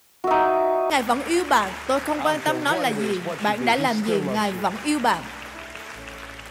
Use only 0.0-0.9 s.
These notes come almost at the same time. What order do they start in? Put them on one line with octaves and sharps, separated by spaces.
F#4 E5 D#4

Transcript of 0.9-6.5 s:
Ngài vẫn yêu bạn. Tôi không quan tâm nó là gì, bạn đã làm gì, Ngài vẫn yêu bạn.